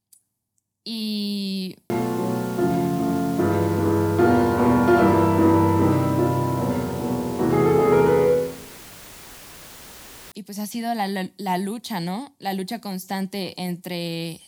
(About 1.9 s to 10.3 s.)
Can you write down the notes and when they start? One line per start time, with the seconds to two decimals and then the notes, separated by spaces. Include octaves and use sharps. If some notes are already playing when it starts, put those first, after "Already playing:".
Already playing: B2 F#3 A3 F4
2.18 B2 F#3 A3
2.58 F#2 C#3 F3 A3 F4
2.98 F#2 C#3 F3 A3
3.38 G2 E3 G#3 F4
3.78 G2 E3 G#3
4.19 E2 B2 G3 A#3 F4
4.58 E2 B2 G3 A#3
4.88 F4
4.98 G2 E3 G3 A#3 E4
5.38 G2 E3 G3 A#3
5.79 C3 D#3 G3
6.18 C3 D#3 G3 F4
6.58 E2 B2 F#3 A#3
6.99 E2 B2 F#3 A#3
7.39 E2 C3 E3 A3 F#4
7.53 G#4
7.65 A4
7.78 E2 C3 E3 A3 G#4
7.92 A#4
8.06 B4